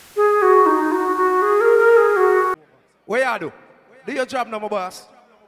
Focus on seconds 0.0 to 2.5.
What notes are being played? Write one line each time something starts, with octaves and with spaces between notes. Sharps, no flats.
G#4
F#4
D#4
F#4
F#4
G#4
A#4
A#4
G#4
F#4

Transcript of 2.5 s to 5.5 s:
Where you do? Do your job now, my boss.